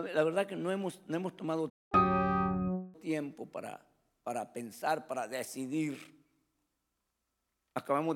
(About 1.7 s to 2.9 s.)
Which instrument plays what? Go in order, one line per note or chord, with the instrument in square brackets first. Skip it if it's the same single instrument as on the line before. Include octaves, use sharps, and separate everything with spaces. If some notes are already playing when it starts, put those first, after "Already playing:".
[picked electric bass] D1 F#2 [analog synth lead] F#3 [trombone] G4 [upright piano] D#6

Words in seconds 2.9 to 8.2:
tiempo para para pensar, para decidir. Acabamos